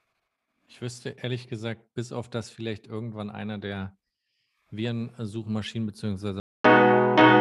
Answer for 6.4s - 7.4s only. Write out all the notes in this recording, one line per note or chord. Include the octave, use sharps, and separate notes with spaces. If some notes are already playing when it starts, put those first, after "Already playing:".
B2 G#3 B3 D#4 F#4
B2 G#3 B3 D#4 F#4